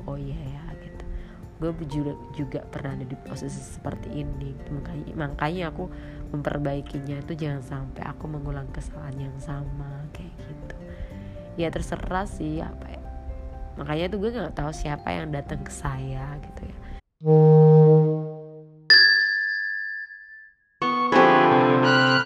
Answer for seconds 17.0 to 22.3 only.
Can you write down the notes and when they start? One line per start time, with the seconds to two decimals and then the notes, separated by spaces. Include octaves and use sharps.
17.23 D#3
18.90 G#6 A6
20.82 B3 C#6
21.12 D3 F3 A3 C4 G4 G#4 B4
21.51 C3
21.84 B5 F6 F#6